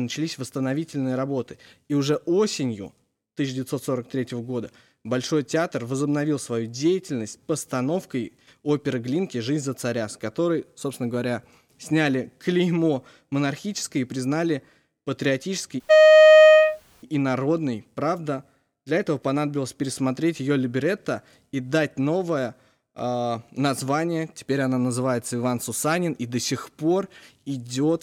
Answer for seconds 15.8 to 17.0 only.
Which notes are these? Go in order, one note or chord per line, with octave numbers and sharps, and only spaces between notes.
D#5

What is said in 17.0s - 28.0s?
и народной. Правда, для этого понадобилось пересмотреть ее либретто и дать новое э, название. Теперь она называется Иван Сусанин и до сих пор идет